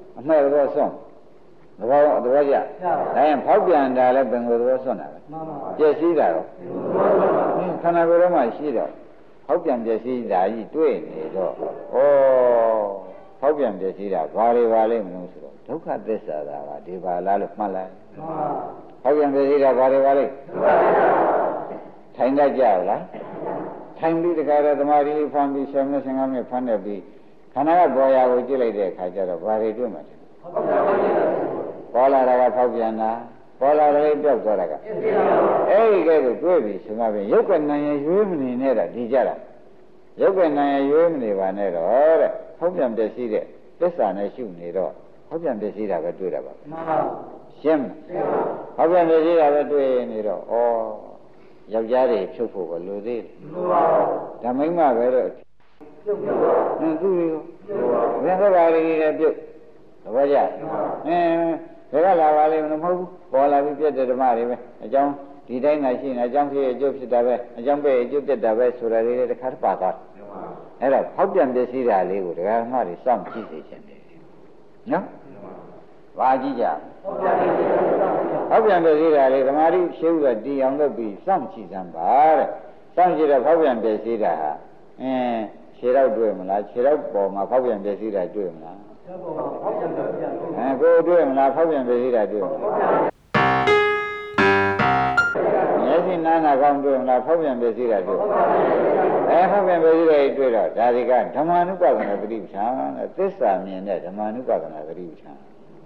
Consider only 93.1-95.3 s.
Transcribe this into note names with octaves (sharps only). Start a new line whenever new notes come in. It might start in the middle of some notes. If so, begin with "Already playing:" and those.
C2
G#4
G2
C2
F6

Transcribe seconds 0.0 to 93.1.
အမှဲ့တော့စွန့်သဘောသဘောကျဒါရင်ဖောက်ပြန်တာလေပင်ကိုယ်သဘောစွန့်တာပဲမှန်ပါပျက်စီးတာတော့ဘောဆိုပါဟင်းခန္ဓာကိုယ်ထဲမှာရှိတော့ဟောက်ပြန်ပျက်စီးတာကြီးတွေ့နေတော့ဩဟောက်ပြန်ပျက်စီးတာဘာတွေပါလိမ့်မလို့ဆိုတော့ဒုက္ခသစ္စာသာကဒီပါလားလို့မှတ်လိုက်မှန်ပါဟောက်ပြန်ပျက်စီးတာဘာတွေပါလိမ့်ထိုင်တတ်ကြလား ထိုင်ပြီးတခါတော့သမာဓိဖန်ပြီး10မိနစ်15မိနစ်ဖန်နေပြီး ခန္ဓာကပေါ်ရာကိုကြည့်လိုက်တဲ့အခါကျတော့ဘာတွေတွေ့မှာလဲဟုတ်ပါဘူးပေါ်လာတာကဖောက်ပြန်တာပေါ်လာတယ်ပြောက်သွားတာကပြည့်စုံပါဘူးအဲ့ဒီကဲကိုတွေ့ပြီဆိုမှပြင်ရုပ်ကနံရရွေးမနေနဲ့တာဒီကြတာရုပ်ကနံရရွေးမနေပါနဲ့တော့တဲ့ဖောက်ပြန်ပျက်စီးတဲ့သစ္စာနဲ့ရှုနေတော့ဖောက်ပြန်ပျက်စီးတာပဲတွေ့တာပါမှန်ပါရှင်းမရှင်းပါဖောက်ပြန်ပျက်စီးတာပဲတွေ့နေတော့ဩယောက်ျားတွေဖြုတ်ဖို့ကလိုသေးတယ်လို့ပါဘူးဓမ္မိမပဲတော့ပြုတ်ပြုတ်ပါဟင်းသူတွေရောပြုတ်ပါဘယ်သဘာဝတွေလည်းပြုတ်သဘောကျအင်းဘယ်ကလာပါလိမ့်မလို့မဟုတ်ဘူးပေါ်လာပြီးပြည့်တဲ့ဓမ္မတွေပဲအကြောင်းဒီတိုင်းသာရှိနေအကြောင်းဖြစ်အကျိုးဖြစ်တာပဲအကြောင်းပဲအကျိုးပြတ်တာပဲဆိုတာလေးတွေတစ်ခါတည်းပါသွားအဲ့တော့ဖောက်ပြန်ပစ္စည်းတာလေးကိုဒကာဓမ္မတွေစောင့်ကြည့်စေချင်တယ်နော်ဘာကြည့်ကြဟုတ်ပါဘူးဖောက်ပြန်ပစ္စည်းတာလေးဓမ္မရီရှင်းဥကတီအောင်လုပ်ပြီးစောင့်ကြည့်စမ်းပါတဲ့စောင့်ကြည့်တော့ဖောက်ပြန်ပစ္စည်းတာဟာအင်းခြေတော့တွေ့မလားခြေတော့ပေါ်မှာဖောက်ပြန်ပစ္စည်းတာတွေ့မလားဟုတ်ပါဘူးဟုတ်ပြန်ပြန်ပြန်အဲကိုယ်တွေ့မလားဖောက်ပြန်ပစ္စည်းတာတွေ့မလား